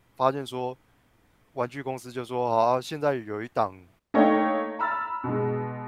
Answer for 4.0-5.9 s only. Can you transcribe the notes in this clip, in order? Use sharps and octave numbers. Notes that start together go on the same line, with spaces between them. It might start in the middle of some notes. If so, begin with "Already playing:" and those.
A3 A#3 D#4 C#5 G5 A#6
A#5 B5 E6 F6 A6
B2 G#3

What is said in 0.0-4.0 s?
发现说，玩具公司就说好、啊，现在有一档